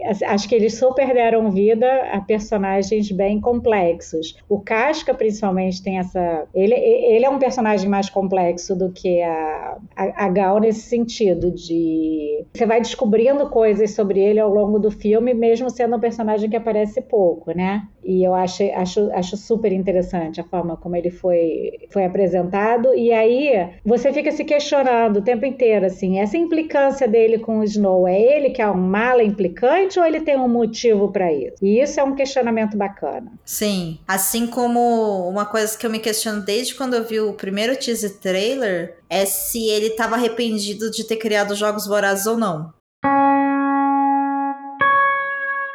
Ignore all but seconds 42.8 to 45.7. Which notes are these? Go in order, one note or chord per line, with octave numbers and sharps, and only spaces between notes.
C#4
C#5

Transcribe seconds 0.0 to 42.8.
Acho que eles super deram vida a personagens bem complexos. O Casca, principalmente, tem essa. Ele, ele é um personagem mais complexo do que a, a, a Gal nesse sentido, de. Você vai descobrindo coisas sobre ele ao longo do filme, mesmo sendo um personagem que aparece pouco, né? E eu acho, acho, acho super interessante a forma como ele foi, foi apresentado. E aí você fica se questionando o tempo inteiro, assim, essa implicância dele com o Snow, é ele que é um mala implicante ou ele tem um motivo para isso? E isso é um questionamento bacana. Sim. Assim como uma coisa que eu me questiono desde quando eu vi o primeiro teaser trailer é se ele tava arrependido de ter criado Jogos Vorazes ou não.